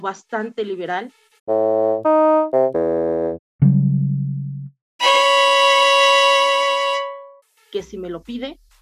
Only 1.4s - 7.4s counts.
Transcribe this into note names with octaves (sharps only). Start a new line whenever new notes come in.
A2
D#4
C3
E2
C#3 F#3 G3
C#5 B5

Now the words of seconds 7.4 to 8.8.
que si me lo pide,